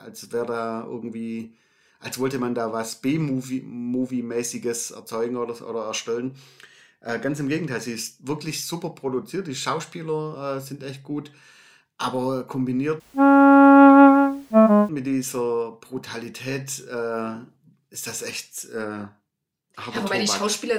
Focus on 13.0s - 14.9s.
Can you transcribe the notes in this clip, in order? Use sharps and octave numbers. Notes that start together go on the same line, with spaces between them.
C#4
A3
G#3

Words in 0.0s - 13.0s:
als wäre da irgendwie, als wollte man da was B-Movie-mäßiges erzeugen oder, oder erstellen. Äh, ganz im Gegenteil, sie ist wirklich super produziert. Die Schauspieler äh, sind echt gut. Aber kombiniert